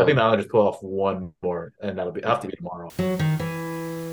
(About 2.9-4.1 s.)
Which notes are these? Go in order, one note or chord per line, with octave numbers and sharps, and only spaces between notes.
F#3
D#3
E3